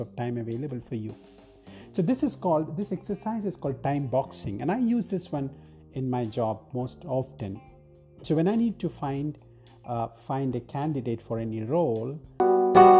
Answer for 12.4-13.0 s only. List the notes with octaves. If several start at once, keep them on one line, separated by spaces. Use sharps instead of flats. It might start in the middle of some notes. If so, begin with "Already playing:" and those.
Already playing: G3 B3 F#4
G3 B3 F#4